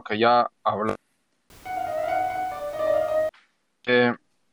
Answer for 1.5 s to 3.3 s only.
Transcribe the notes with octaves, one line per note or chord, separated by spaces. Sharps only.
F#5
F5
D#5
E5
F5
F#5
F#5
D5
D#5
D5
D#5
F5
D#5